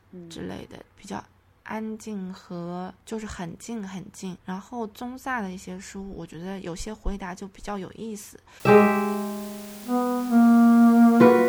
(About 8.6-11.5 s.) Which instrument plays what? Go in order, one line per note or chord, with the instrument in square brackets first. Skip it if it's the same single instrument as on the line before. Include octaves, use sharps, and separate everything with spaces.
[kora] G#3 G4 E5
[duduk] B3
A#3
[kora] F4 F#4 B4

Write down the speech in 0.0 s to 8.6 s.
之类的，比较。安静和就是很静很静，然后宗萨的一些书，我觉得有些回答就比较有意思，